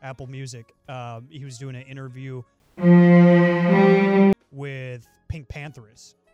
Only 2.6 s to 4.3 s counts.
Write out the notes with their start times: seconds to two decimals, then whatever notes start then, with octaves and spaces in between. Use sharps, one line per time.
2.80 F3
3.69 G3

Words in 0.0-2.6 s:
Apple Music. Um, he was doing an interview